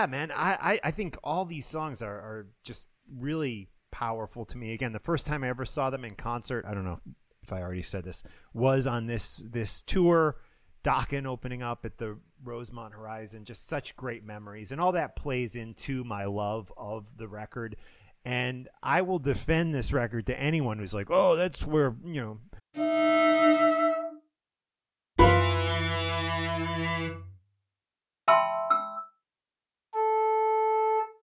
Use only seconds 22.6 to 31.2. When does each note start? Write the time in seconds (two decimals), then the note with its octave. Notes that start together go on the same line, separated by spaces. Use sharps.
22.79 D#4 E5
25.19 F#2 E3 F4 B4
28.28 E5 G5 A5 B5 C6 E6
28.70 E6
29.94 A4